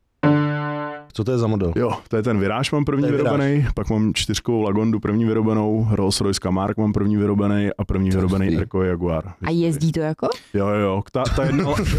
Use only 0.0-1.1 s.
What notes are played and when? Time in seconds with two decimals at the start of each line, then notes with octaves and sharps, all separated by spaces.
0.23 D3